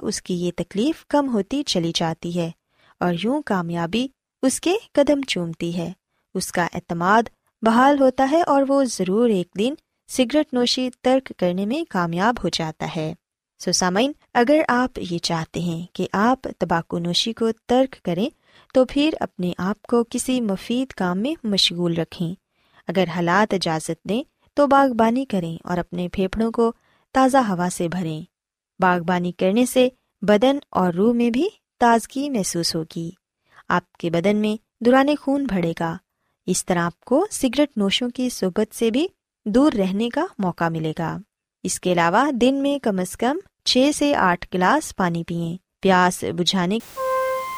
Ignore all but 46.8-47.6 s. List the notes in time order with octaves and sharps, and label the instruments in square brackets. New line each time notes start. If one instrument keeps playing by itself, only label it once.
[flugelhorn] C5 [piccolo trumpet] C6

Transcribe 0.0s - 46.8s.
اس کی یہ تکلیف کم ہوتی چلی جاتی ہے اور یوں کامیابی اس کے قدم چومتی ہے۔ اس کا اعتماد بحال ہوتا ہے اور وہ ضرور ایک دن سگریٹ نوشی ترک کرنے میں کامیاب ہو جاتا ہے۔ سوسامین اگر آپ یہ چاہتے ہیں کہ آپ تمباکو نوشی کو ترک کریں، تو پھر اپنے آپ کو کسی مفید کام میں مشغول رکھیں۔ اگر حالات اجازت دیں، تو باغبانی کریں اور اپنے پھیپھڑوں کو تازہ ہوا سے بھریں۔ باغبانی کرنے سے بدن اور روح میں بھی تازگی محسوس ہوگی۔ آپ کے بدن میں دوران خون بڑھے گا۔ اس طرح آپ کو سگریٹ نوشوں کی صحبت سے بھی دور رہنے کا موقع ملے گا۔ اس کے علاوہ دن میں کم از کم چھ سے آٹھ گلاس پانی پئیں پیاس بجھانے